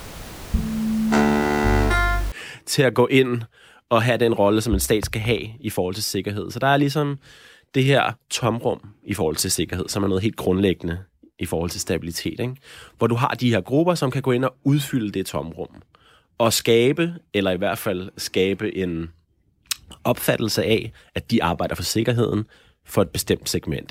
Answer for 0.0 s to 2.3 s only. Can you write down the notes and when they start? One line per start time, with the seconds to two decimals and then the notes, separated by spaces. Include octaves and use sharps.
0.54 D#3 A3
1.12 D2
1.63 G1
1.90 F4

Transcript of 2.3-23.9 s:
til at gå ind og have den rolle, som en stat skal have i forhold til sikkerhed. Så der er ligesom det her tomrum i forhold til sikkerhed, som er noget helt grundlæggende i forhold til stabilitet, ikke? hvor du har de her grupper, som kan gå ind og udfylde det tomrum, og skabe, eller i hvert fald skabe en opfattelse af, at de arbejder for sikkerheden for et bestemt segment.